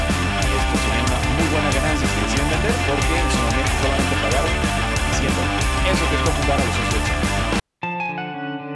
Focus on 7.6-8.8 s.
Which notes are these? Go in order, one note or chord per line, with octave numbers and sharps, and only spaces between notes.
F3 A5
G#5
D3
F#5
C#4
D3